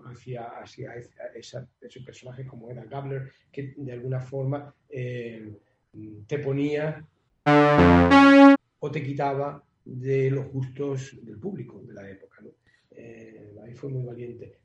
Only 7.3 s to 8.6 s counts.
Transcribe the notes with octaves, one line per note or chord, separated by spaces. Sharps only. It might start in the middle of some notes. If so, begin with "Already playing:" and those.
D3
F2
C#4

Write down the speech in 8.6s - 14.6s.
o te quitaba de los gustos del público de la época. Eh, ahí fue muy valiente.